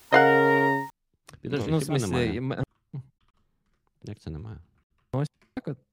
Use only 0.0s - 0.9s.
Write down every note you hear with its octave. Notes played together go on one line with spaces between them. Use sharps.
C#3 A#4 D#5 F5 F#5 A#5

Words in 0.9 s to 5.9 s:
Підожди, ну, в смислі, як це немає? Ось так от.